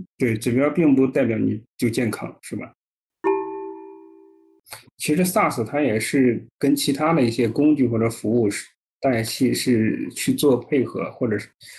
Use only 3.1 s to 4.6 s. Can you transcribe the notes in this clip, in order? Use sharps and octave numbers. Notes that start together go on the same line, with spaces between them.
E4 G4 A5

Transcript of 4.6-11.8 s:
其实 SaaS 它也是跟其他的一些工具或者服务是 大家去是去做配合，或者是